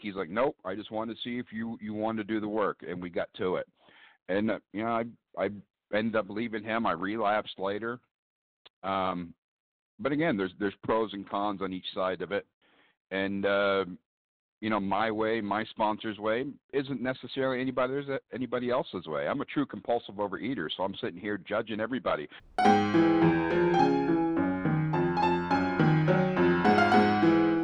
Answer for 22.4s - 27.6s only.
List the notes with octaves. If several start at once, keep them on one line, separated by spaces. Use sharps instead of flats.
F#5
G#2 G5
E3
E2
F3
G5
C#3 G#5
E3
F#2
D#3
F2 A5
G#5
F2 A5
F#2 G#5
D#3
F#3
F2
G#2 F#5
F5
G#2 F#5
E3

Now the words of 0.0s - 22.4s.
He's like, nope. I just wanted to see if you you wanted to do the work, and we got to it. And uh, you know, I I ended up leaving him. I relapsed later. Um, but again, there's there's pros and cons on each side of it, and uh, you know my way, my sponsor's way, isn't necessarily anybody's anybody else's way. I'm a true compulsive overeater, so I'm sitting here judging everybody.